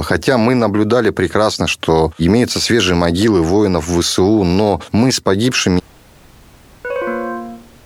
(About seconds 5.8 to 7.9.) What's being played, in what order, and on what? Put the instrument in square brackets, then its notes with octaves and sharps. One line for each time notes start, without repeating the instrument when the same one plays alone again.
[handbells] B4
C#5
C5
F4
A#3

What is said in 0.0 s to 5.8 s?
Хотя мы наблюдали прекрасно, что имеются свежие могилы воинов в ВСУ, но мы с погибшими